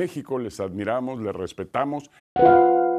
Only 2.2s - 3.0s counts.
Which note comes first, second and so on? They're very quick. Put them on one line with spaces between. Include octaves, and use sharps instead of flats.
F#5 B4 F4 F5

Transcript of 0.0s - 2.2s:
México les admiramos, les respetamos